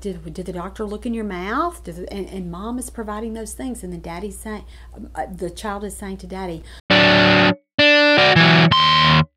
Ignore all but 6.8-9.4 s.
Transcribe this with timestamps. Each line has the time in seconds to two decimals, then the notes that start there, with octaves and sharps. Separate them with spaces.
6.91 F#3 D4
7.79 D4
8.18 F#4 D5
8.36 E3 F#3
8.71 D#2 C6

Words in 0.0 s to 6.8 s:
Did, did the doctor look in your mouth? And, and, mom is providing those things. And then daddy's saying, uh, the child is saying to daddy,